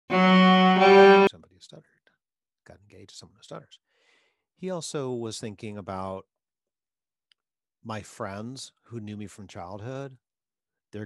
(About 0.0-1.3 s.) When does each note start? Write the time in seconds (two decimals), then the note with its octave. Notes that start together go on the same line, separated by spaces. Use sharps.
0.10 F#3
0.79 G3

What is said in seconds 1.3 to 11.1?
somebody who stuttered, got engaged to someone who stutters. He also was thinking about my friends who knew me from childhood. They're